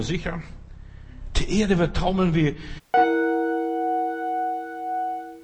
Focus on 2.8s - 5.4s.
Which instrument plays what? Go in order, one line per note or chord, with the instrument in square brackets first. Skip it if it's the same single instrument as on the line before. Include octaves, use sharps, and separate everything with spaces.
[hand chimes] E4 A#4 [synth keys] F#5